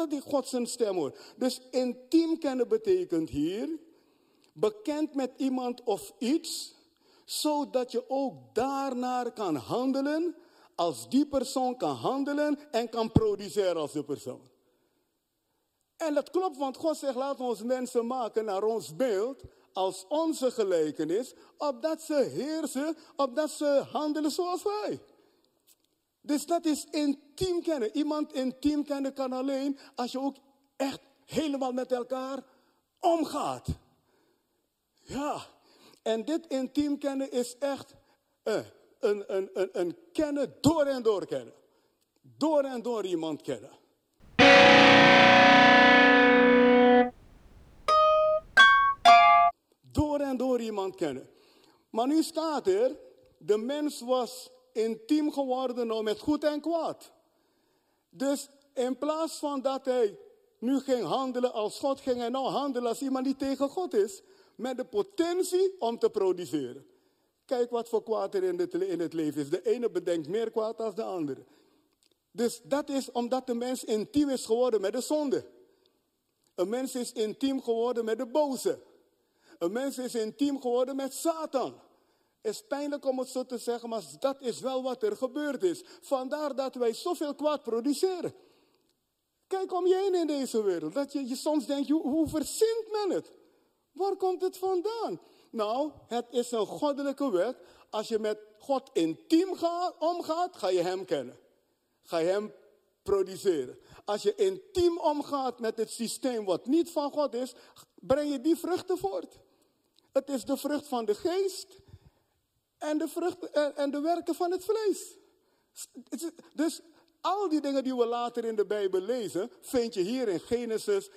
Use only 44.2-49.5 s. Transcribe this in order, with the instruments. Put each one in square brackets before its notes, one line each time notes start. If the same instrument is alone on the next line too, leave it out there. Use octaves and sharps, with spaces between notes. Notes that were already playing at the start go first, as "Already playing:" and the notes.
[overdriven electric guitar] B3 C#4
[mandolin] D#5
C#6 G6
F5 G#5 D6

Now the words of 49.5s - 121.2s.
Door en door iemand kennen. Maar nu staat er, de mens was intiem geworden met goed en kwaad. Dus in plaats van dat hij nu ging handelen als God, ging hij nou handelen als iemand die tegen God is. Met de potentie om te produceren. Kijk wat voor kwaad er in het, in het leven is. De ene bedenkt meer kwaad dan de andere. Dus dat is omdat de mens intiem is geworden met de zonde. Een mens is intiem geworden met de boze. Een mens is intiem geworden met Satan is pijnlijk om het zo te zeggen, maar dat is wel wat er gebeurd is. Vandaar dat wij zoveel kwaad produceren. Kijk om je heen in deze wereld. Dat je, je soms denkt, hoe, hoe verzint men het? Waar komt het vandaan? Nou, het is een goddelijke wet. Als je met God intiem gaat, omgaat, ga je Hem kennen. Ga je Hem produceren. Als je intiem omgaat met het systeem wat niet van God is, breng je die vruchten voort. Het is de vrucht van de geest en de, vruchten, en de werken van het vlees. Dus al die dingen die we later in de Bijbel lezen, vind je hier in Genesis